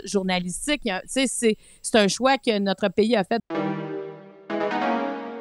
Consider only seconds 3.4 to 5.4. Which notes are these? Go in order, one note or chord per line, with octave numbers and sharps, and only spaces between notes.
E3
D#3 G3
E3 G#3
E3 G#3
B3 D#4
A#3 C#4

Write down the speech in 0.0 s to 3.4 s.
journalistique. C'est, un choix que notre pays a fait